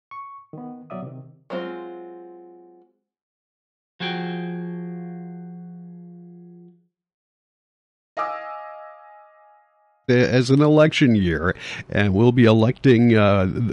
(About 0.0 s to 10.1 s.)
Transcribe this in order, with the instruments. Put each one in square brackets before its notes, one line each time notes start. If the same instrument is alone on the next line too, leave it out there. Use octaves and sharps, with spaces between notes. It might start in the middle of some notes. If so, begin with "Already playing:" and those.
[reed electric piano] C#6
D#3 B3
B2 F#3 D5 E5 D#6
C3 D#3
[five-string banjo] F#3 G#3 C4 F4
[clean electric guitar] F3 F#4 G#4 G5
[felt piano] D#5 F5 G#5 D6 E6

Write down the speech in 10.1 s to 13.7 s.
as an election year, and we'll be electing uh,